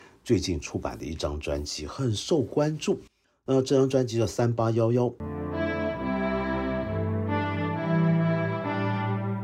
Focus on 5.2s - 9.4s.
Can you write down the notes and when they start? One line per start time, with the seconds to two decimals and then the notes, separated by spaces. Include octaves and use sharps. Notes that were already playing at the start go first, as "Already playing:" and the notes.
Already playing: F2 D3 A3
5.53 E4
5.97 C2 C3 G3 E4
6.86 G2 E3 A3
7.30 D4
7.75 A2 E3 G3 E4
8.20 E4
8.64 A2 G3 D4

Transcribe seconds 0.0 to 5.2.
最近出版的一张专辑很受关注。那这张专辑叫《三八幺幺》，